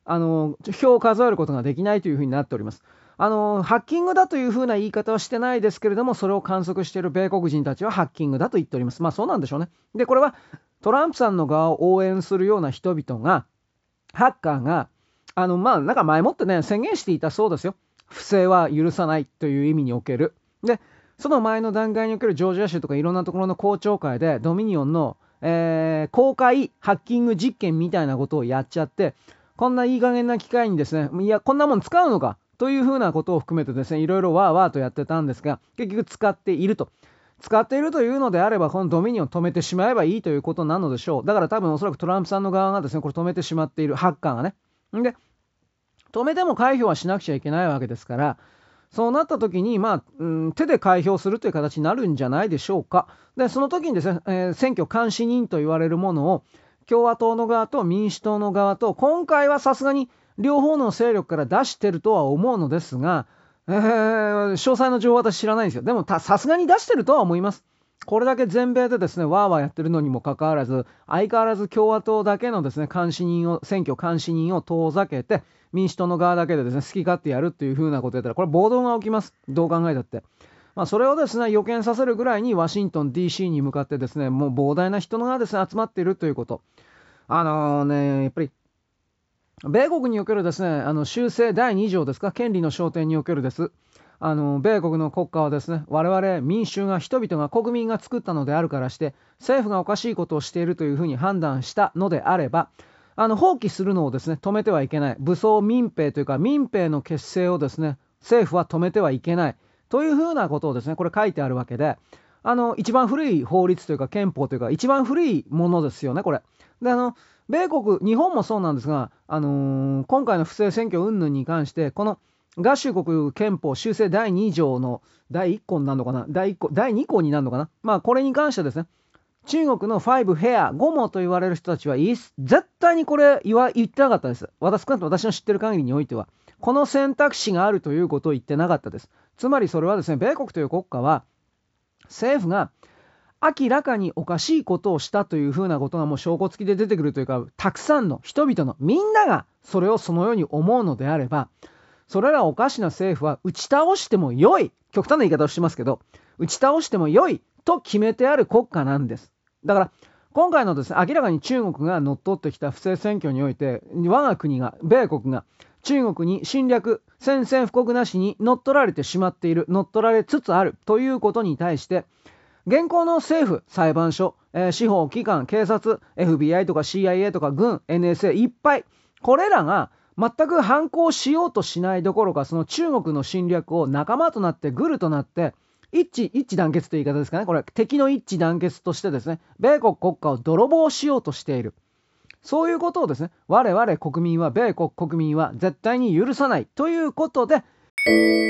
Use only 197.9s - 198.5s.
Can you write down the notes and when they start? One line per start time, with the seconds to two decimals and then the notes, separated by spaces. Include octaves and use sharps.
197.98 C#7
198.06 A3 E4 B4 D5 B6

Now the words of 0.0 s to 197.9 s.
あの、票を数えることができないというふうになっております。あの、ハッキングだというふうな言い方はしてないですけれども、それを観測している米国人たちはハッキングだと言っております。まあそうなんでしょうね。で、これはトランプさんの側を応援するような人々が、ハッカーが、あの、まあなんか前もってね、宣言していたそうですよ。不正は許さないという意味における。で、その前の段階におけるジョージア州とかいろんなところの公聴会でドミニオンのえー、公開ハッキング実験みたいなことをやっちゃって、こんないい加減な機会にですね、いや、こんなもん使うのか？というふうなことを含めてですね、いろいろわーわーとやってたんですが、結局使っていると。使っているというのであれば、このドミニオン止めてしまえばいいということなのでしょう。だから多分おそらくトランプさんの側がですね、これ止めてしまっている、ハッカーがね。んで、止めても回避はしなくちゃいけないわけですから、そうなった時に、まあ、うん、手で開票するという形になるんじゃないでしょうか。で、その時にですね、えー、選挙監視人と言われるものを、共和党の側と民主党の側と、今回はさすがに両方の勢力から出してるとは思うのですが、えー、詳細の情報は私知らないんですよ。でも、さすがに出してるとは思います。これだけ全米でですね、わーわーやってるのにもかかわらず、相変わらず共和党だけのですね、監視人を、選挙監視人を遠ざけて、民主党の側だけでですね、好き勝手やるっていう風なことやったら、これ暴動が起きます。どう考えたって。まあ、それをですね、予見させるぐらいにワシントン DC に向かってですね、もう膨大な人がですね、集まっているということ。あのー、ね、やっぱり、米国におけるですね、あの、修正第2条ですか、権利の焦点におけるです。あの、米国の国家はですね、我々民衆が人々が国民が作ったのであるからして、政府がおかしいことをしているというふうに判断したのであれば、あの、放棄するのをですね、止めてはいけない。武装民兵というか民兵の結成をですね、政府は止めてはいけない。というふうなことをですね、これ書いてあるわけで、あの、一番古い法律というか憲法というか、一番古いものですよね、これ。で、あの、米国、日本もそうなんですが、あのー、今回の不正選挙云々に関して、この 合衆国憲法修正第2条の第1項になるのかな？第1項、第2項になるのかな？まあ、これに関してですね、中国の5ヘア、ゴモと言われる人たちは、絶 対にこれ言わ、言ってなかったです。私、少なくとも私の知ってる限りにおいては、この選択肢があるということを言ってなかったです。つまりそれはですね、米国という国家は、政府が明らかにおかしいことをしたというふうなことがもう証拠付きで出てくるというか、たくさんの人々のみんながそれをそのように思うのであれば、それらおかしな政府は打ち倒しても良い、極端な言い方をしてますけど、打ち倒しても良いと決めてある国家なんです。だから、今回のですね、明らかに中国が乗っ取ってきた不正選挙において、我が国が、米国が中国に侵略、宣戦布告なしに乗っ取られてしまっている、乗っ取られつつあるということに対して、現行の政府、裁判所、えー、司法機関、警察、FBI とか CIA とか軍、NSA いっぱい、これらが全く反抗しようとしないどころか、その中国の侵略を仲間となって、グルとなって、一致、一致団結という言い方ですかね。これ、敵の一致団結としてですね、米国国家を泥棒しようとしている。そういうことをですね、我々国民は、米国国民は絶対に許さないということで、